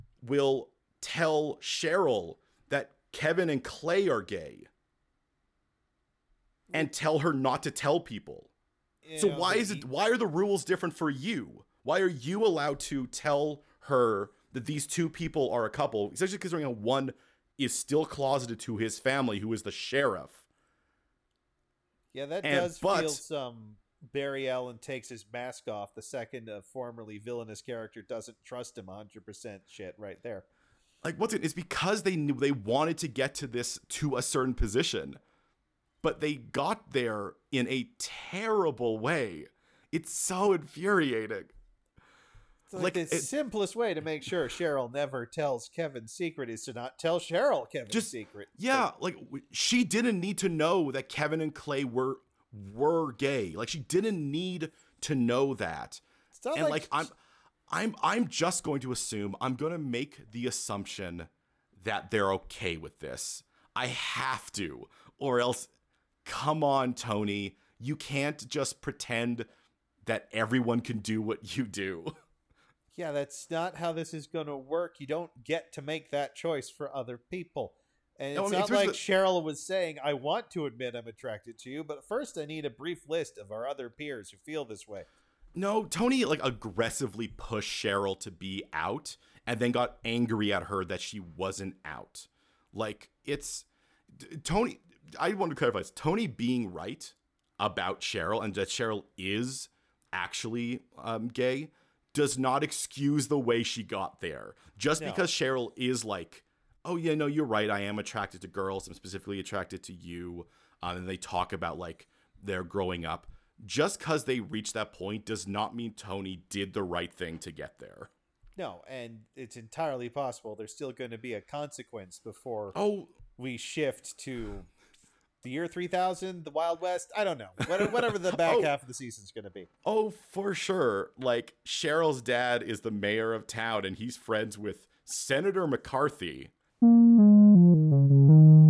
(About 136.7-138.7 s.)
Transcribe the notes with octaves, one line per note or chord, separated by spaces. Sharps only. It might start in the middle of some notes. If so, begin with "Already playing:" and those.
A#3
G#3
F3
D#3
C#3
C#3
D#3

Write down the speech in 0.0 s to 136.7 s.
will tell Cheryl that Kevin and Clay are gay and tell her not to tell people. So why is it why are the rules different for you? Why are you allowed to tell her that these two people are a couple, especially considering how one is still closeted to his family, who is the sheriff. Yeah, that And- does but- feel some. Barry Allen takes his mask off the second a formerly villainous character doesn't trust him 100% shit right there. Like what's it? It's because they knew they wanted to get to this to a certain position, but they got there in a terrible way. It's so infuriating. It's like, Like, the it- simplest way to make sure Cheryl never tells Kevin's secret is to not tell Cheryl Kevin's Just secret. Yeah, like she didn't need to know that Kevin and Clay were were gay. Like she didn't need to know that. And like like, I'm I'm I'm just going to assume I'm going to make the assumption that they're okay with this. I have to or else come on Toni, you can't just pretend that everyone can do what you do. Yeah, that's not how this is going to work. You don't get to make that choice for other people. And it's I mean, not like the- Cheryl was saying, I want to admit I'm attracted to you, but first I need a brief list of our other peers who feel this way. No, Toni like aggressively pushed Cheryl to be out and then got angry at her that she wasn't out. Like it's Toni I want to clarify this. Toni being right about Cheryl and that Cheryl is actually um, gay does not excuse the way she got there. Just No. because Cheryl is like, oh yeah, no, you're right. I am attracted to girls. I'm specifically attracted to you. Um, and they talk about like their growing up. Just because they reach that point does not mean Toni did the right thing to get there. No, and it's entirely possible there's still going to be a consequence before Oh, we shift to the year 3000, the Wild West. I don't know. What- Whatever the back Oh. half of the season's going to be. oh, for sure. Like Cheryl's dad is the mayor of town, and he's friends with Senator McCarthy.